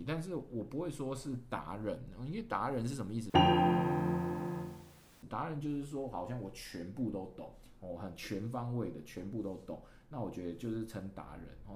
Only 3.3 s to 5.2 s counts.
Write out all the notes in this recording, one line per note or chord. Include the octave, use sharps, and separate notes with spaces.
F1 F2 D3 G5 F7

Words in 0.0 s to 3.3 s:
但是我不会说是达人，因为达人是什么意思？